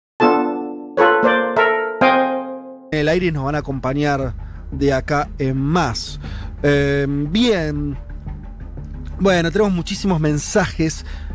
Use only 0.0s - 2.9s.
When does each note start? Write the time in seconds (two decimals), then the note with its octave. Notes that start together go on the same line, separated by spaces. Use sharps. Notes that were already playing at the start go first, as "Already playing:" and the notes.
0.20 B3 D4 F4 A4 A5
0.97 F4 A4 B4 C#5
1.23 A#3 C5 D5
1.56 A4 A#4 E5
2.01 C4 C5 D#5 F5 G5 G#5